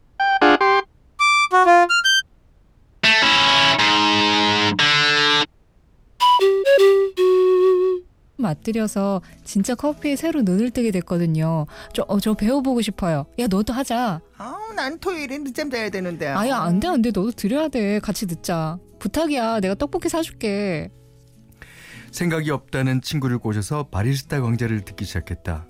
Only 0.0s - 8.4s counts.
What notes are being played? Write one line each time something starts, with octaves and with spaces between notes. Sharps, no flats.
G5
D4 F4 G#4 F#5
G4 C6
D6
F#4
F4
F6
G6
A3
C#4 E4
G#2
D3
B5
G4
C#5
G4
F#4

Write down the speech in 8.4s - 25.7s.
맛들여서 진짜 커피에 새로 눈을 뜨게 됐거든요. 저, 어, 저 배워보고 싶어요. 야 너도 하자. 아, 난 토요일에 늦잠 자야 되는데. 아야 안돼안돼 너도 들어야 돼. 같이 듣자. 부탁이야. 내가 떡볶이 사줄게. 생각이 없다는 친구를 꼬셔서 바리스타 강좌를 듣기 시작했다.